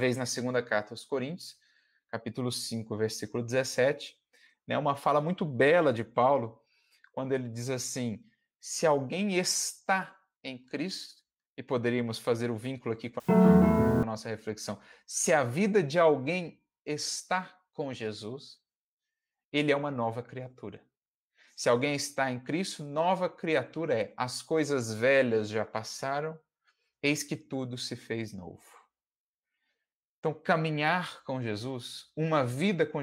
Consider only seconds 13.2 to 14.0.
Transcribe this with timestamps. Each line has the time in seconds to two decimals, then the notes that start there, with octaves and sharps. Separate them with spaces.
13.29 F#3 A3
13.45 E2
13.61 E3 A3
13.78 B2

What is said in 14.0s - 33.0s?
a nossa reflexão, se a vida de alguém está com Jesus, ele é uma nova criatura. Se alguém está em Cristo, nova criatura é. As coisas velhas já passaram, eis que tudo se fez novo. Então, caminhar com Jesus, uma vida com